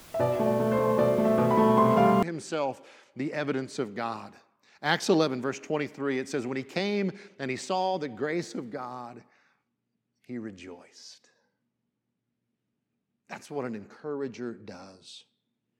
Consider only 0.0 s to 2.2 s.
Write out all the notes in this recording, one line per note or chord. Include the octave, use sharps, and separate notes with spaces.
E5
B2 D5
A3
D5
A3
C5
A3
B2 D5
A3
E5
B2
B5
A3
C3 C6
G3 F5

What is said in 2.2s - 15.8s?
himself the evidence of God. Acts 11, verse 23, it says, When he came and he saw the grace of God, he rejoiced. That's what an encourager does.